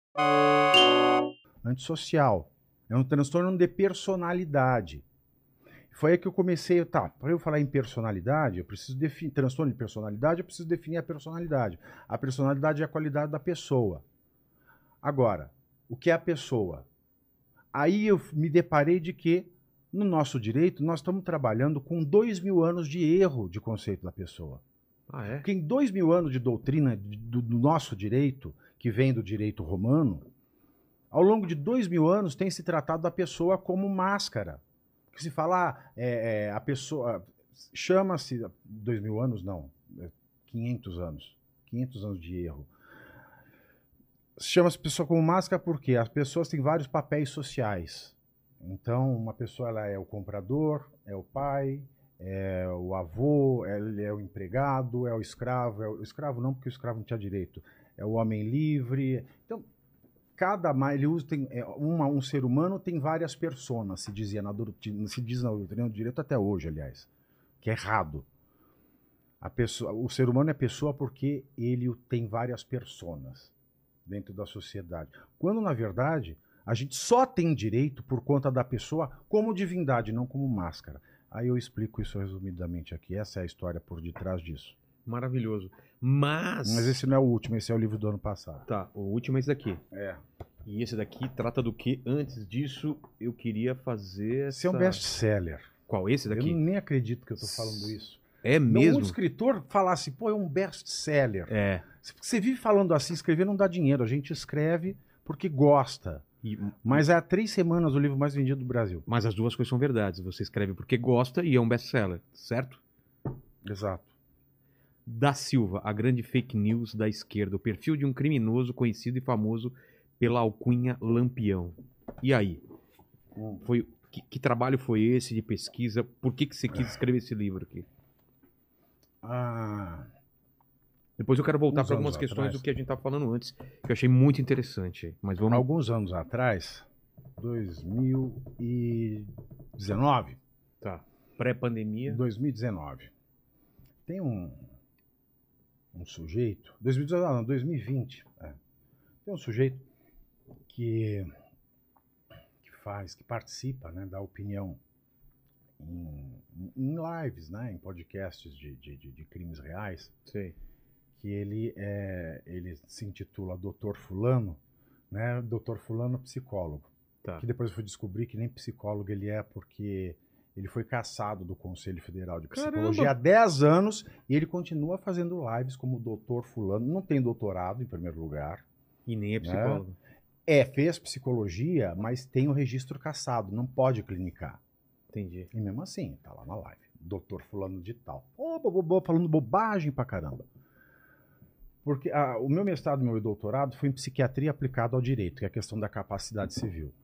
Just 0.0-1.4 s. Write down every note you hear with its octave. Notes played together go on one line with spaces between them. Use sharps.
D3 C#5 F#5 C6 D#6
B2 D4 F#4 F7 G7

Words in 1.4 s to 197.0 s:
antissocial. É um transtorno de personalidade. Foi aí que eu comecei, tá, para eu falar em personalidade, eu preciso definir, transtorno de personalidade, eu preciso definir a personalidade. A personalidade é a qualidade da pessoa. Agora, o que é a pessoa? Aí eu me deparei de que, no nosso direito, nós estamos trabalhando com dois mil anos de erro de conceito da pessoa. Ah, é? Porque em dois mil anos de doutrina do, do nosso direito, que vem do direito romano, ao longo de dois mil anos tem se tratado da pessoa como máscara. Que se fala, ah, é, é, a pessoa. Chama-se. Dois mil anos? Não. 500 anos. 500 anos de erro chama-se pessoa como máscara porque as pessoas têm vários papéis sociais. Então, uma pessoa ela é o comprador, é o pai, é o avô, ele é o empregado, é o escravo. É o escravo não, porque o escravo não tinha direito. É o homem livre. Então, cada ele usa tem é, uma, um ser humano tem várias personas, se dizia na se diz na doutrina do direito até hoje, aliás, que é errado. A pessoa, o ser humano é pessoa porque ele tem várias personas dentro da sociedade. Quando, na verdade, a gente só tem direito por conta da pessoa como divindade, não como máscara. Aí eu explico isso resumidamente aqui. Essa é a história por detrás disso. Maravilhoso. Mas. Mas esse não é o último, esse é o livro do ano passado. Tá, o último é esse daqui. É. E esse daqui trata do que? Antes disso, eu queria fazer. Essa... Esse é um best-seller. Qual? Esse daqui? Eu nem acredito que eu tô falando isso. É mesmo? Um escritor falasse, pô, é um best-seller. É. Você vive falando assim, escrever não dá dinheiro. A gente escreve porque gosta. E- Mas há três semanas o livro mais vendido do Brasil. Mas as duas coisas são verdades. Você escreve porque gosta e é um best-seller, certo? Exato. Da Silva, a grande fake news da esquerda, o perfil de um criminoso conhecido e famoso pela alcunha Lampião. E aí? Foi que, que trabalho foi esse de pesquisa? Por que, que você quis escrever esse livro aqui? Ah, Depois eu quero voltar para algumas questões atrás. do que a gente estava falando antes, que eu achei muito interessante. Mas vamos. alguns anos atrás, 2019, Tá. Pré-pandemia. 2019, tem um, um sujeito, 2019, não, 2020, é. tem um sujeito que, que faz, que participa, né, da opinião em, em lives, né, em podcasts de, de, de- de crimes reais, Sei. que ele é, ele se intitula Doutor Fulano, né, Doutor Fulano psicólogo Tá. que depois eu fui descobrir que nem psicólogo ele é, porque ele foi caçado do Conselho Federal de Caramba! Psicologia há 10 anos e ele continua fazendo lives como doutor fulano, não tem doutorado em primeiro lugar. E nem é psicólogo. É, fez psicologia, mas tem o registro caçado, não pode clinicar. Entendi. E mesmo assim, tá lá na live. Doutor fulano de tal. Ô, bo- bo- bo- falando bobagem pra caramba. Porque ah, o meu mestrado, meu doutorado foi em psiquiatria aplicado ao direito, que é a questão da capacidade civil.